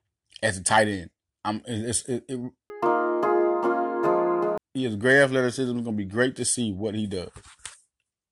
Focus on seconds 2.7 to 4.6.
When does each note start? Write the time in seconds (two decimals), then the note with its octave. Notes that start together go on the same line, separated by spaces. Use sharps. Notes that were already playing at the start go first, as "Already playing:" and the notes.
Already playing: G#4
2.82 A#3 D#4 F4
3.23 G#3 F4 G#4
3.63 A#3 C#4 F4
4.03 F3 G#3 F4
4.42 G#3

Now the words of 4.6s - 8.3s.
he has great athleticism. It's going to be great to see what he does.